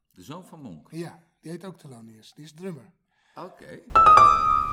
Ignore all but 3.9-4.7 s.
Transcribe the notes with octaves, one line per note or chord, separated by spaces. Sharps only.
E6
D#6
D6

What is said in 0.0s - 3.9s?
De zoon van Monk. Ja, die heet ook Thelonious, die is drummer. Oké.